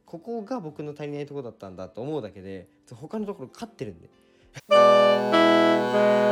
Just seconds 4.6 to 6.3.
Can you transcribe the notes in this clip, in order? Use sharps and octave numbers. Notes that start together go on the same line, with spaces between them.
B2 G#3 D5
E4
G#3